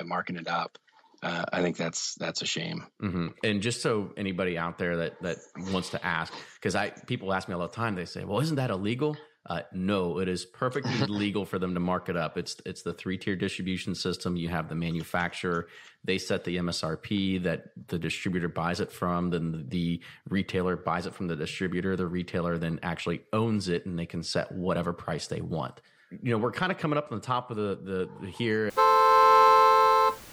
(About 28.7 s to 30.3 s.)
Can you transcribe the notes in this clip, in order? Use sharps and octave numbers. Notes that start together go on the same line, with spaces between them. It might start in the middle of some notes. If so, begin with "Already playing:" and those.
A4 C5